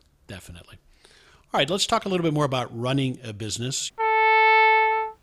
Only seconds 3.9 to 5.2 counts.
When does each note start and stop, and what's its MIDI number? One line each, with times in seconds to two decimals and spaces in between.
4.01 5.08 69